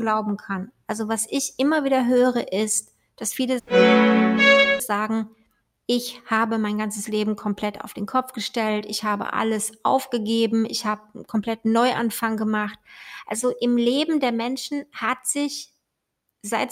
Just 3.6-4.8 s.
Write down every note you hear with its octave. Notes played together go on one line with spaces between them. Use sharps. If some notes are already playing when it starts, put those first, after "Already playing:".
F#3 A3 C#4 B4
C#5